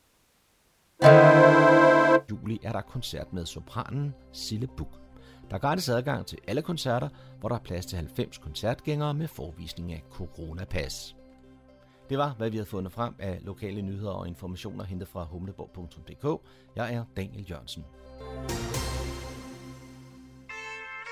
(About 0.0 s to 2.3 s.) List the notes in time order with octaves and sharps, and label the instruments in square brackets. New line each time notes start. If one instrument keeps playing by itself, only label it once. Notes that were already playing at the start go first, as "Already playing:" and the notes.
[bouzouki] D3 D#3 B3 [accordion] E4 C5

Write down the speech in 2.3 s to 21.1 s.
juli er der koncert med sopranen Sille Buk. Der er gratis adgang til alle koncerter, hvor der er plads til 90 koncertgængere med forvisning af coronapas. Det var, hvad vi havde fundet frem af lokale nyheder og informationer hentet fra humleborg.dk. Jeg er Daniel Jørgensen.